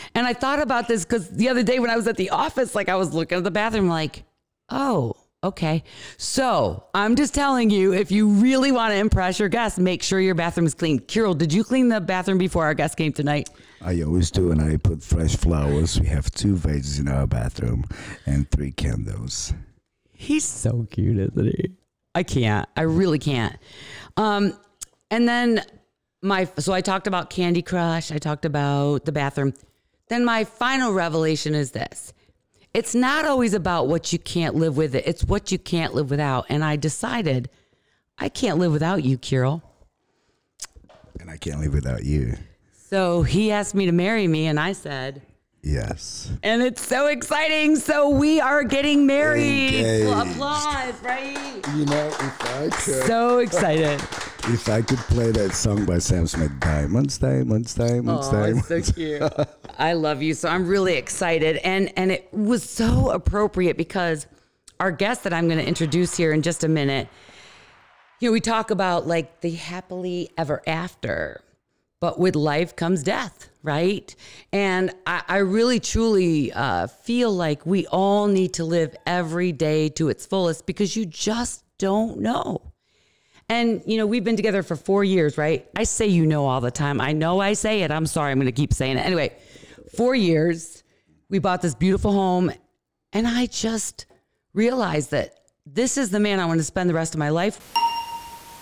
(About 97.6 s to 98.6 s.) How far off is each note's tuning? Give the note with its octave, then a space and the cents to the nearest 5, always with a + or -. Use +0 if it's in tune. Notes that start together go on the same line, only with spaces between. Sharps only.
A#5 -5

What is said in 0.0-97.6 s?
And I thought about this because the other day when I was at the office, like I was looking at the bathroom, like, oh, okay. So I'm just telling you, if you really want to impress your guests, make sure your bathroom is clean. Kirill, did you clean the bathroom before our guest came tonight? I always do, and I put fresh flowers. We have two vases in our bathroom and three candles. He's so cute, isn't he? I can't. I really can't. Um, and then my so I talked about Candy Crush, I talked about the bathroom. Then my final revelation is this. It's not always about what you can't live with it. It's what you can't live without. And I decided I can't live without you, Kirill. And I can't live without you. So he asked me to marry me and I said, Yes. and it's so exciting. So we are getting married. Engaged. Applause, right? You know, if I could, So excited. If I could play that song by Sam Smith, Diamonds, Diamonds, Diamonds, Oh, Diamonds. it's so cute. I love you. So I'm really excited. And and it was so appropriate because our guest that I'm going to introduce here in just a minute, you know, we talk about like the happily ever after, but with life comes death, right? And I, I really truly uh, feel like we all need to live every day to its fullest because you just don't know. And, you know, we've been together for four years, right? I say you know all the time. I know I say it. I'm sorry. I'm going to keep saying it. Anyway, four years, we bought this beautiful home. And I just realized that this is the man I want to spend the rest of my life